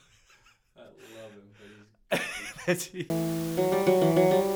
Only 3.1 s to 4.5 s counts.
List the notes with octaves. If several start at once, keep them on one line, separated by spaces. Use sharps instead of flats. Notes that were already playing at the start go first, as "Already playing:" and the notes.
Already playing: E3 A3
F#3
G3
F#3
E3
F#3
G3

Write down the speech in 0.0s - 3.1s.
guy. I love him, but he's. goofy.